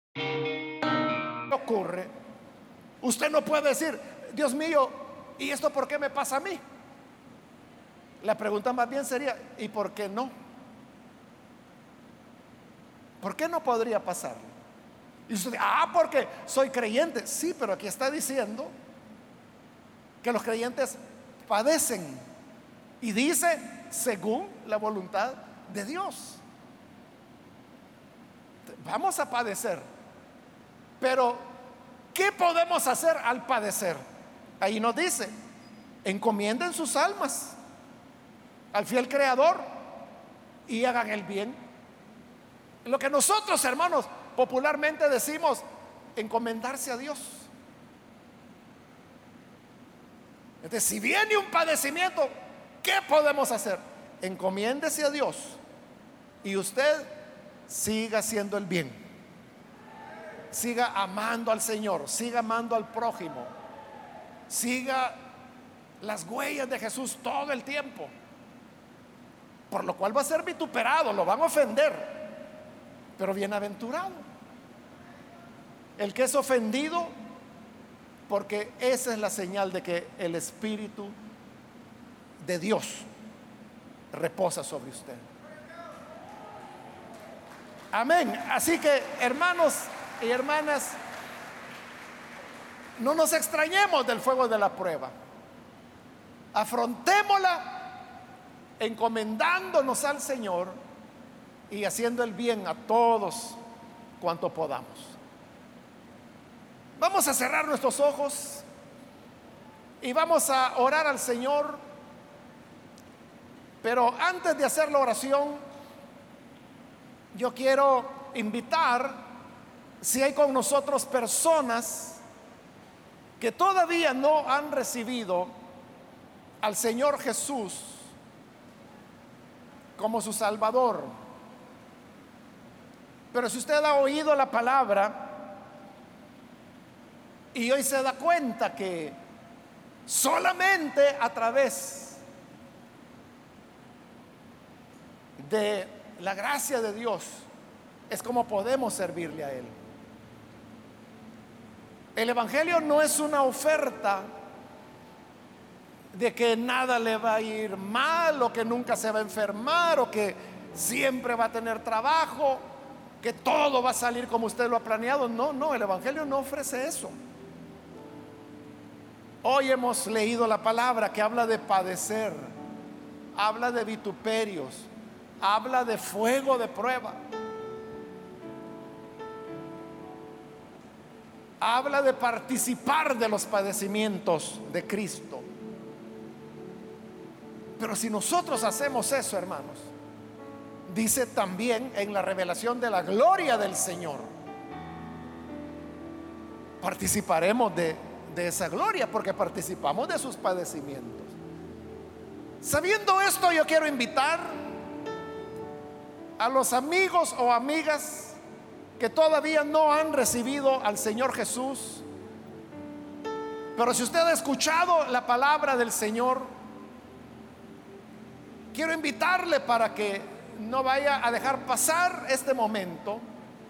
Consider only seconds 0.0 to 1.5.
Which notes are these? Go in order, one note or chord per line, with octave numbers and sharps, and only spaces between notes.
C#3 D#4 G4 A#4
D#4
B2 D3 D#4 E6
A#2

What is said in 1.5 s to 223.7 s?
ocurre, usted no puede decir, Dios mío, ¿y esto por qué me pasa a mí? La pregunta más bien sería, ¿y por qué no? ¿Por qué no podría pasar? Y usted ah, porque soy creyente. Sí, pero aquí está diciendo que los creyentes padecen. Y dice, según la voluntad de Dios. Vamos a padecer. Pero, ¿qué podemos hacer al padecer? Ahí nos dice, encomienden sus almas al fiel creador y hagan el bien lo que nosotros, hermanos, popularmente decimos, encomendarse a Dios. Entonces, si viene un padecimiento, ¿qué podemos hacer? Encomiéndese a Dios y usted siga haciendo el bien. Siga amando al Señor, siga amando al prójimo, siga las huellas de Jesús todo el tiempo. Por lo cual va a ser vituperado, lo van a ofender pero bienaventurado. El que es ofendido, porque esa es la señal de que el Espíritu de Dios reposa sobre usted. Amén. Así que, hermanos y hermanas, no nos extrañemos del fuego de la prueba. Afrontémosla encomendándonos al Señor y haciendo el bien a todos cuanto podamos. Vamos a cerrar nuestros ojos y vamos a orar al Señor. Pero antes de hacer la oración, yo quiero invitar, si hay con nosotros personas que todavía no han recibido al Señor Jesús como su Salvador, pero si usted ha oído la palabra y hoy se da cuenta que solamente a través de la gracia de Dios es como podemos servirle a Él. El Evangelio no es una oferta de que nada le va a ir mal o que nunca se va a enfermar o que siempre va a tener trabajo que todo va a salir como usted lo ha planeado. No, no, el Evangelio no ofrece eso. Hoy hemos leído la palabra que habla de padecer, habla de vituperios, habla de fuego de prueba, habla de participar de los padecimientos de Cristo. Pero si nosotros hacemos eso, hermanos, dice también en la revelación de la gloria del Señor, participaremos de, de esa gloria porque participamos de sus padecimientos. Sabiendo esto, yo quiero invitar a los amigos o amigas que todavía no han recibido al Señor Jesús. Pero si usted ha escuchado la palabra del Señor, quiero invitarle para que no vaya a dejar pasar este momento